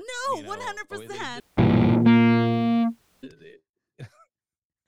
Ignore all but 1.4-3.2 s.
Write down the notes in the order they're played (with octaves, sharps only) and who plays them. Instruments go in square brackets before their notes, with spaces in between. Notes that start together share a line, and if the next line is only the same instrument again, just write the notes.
[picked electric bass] B1 G2 E3 [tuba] A#2
[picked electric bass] A#3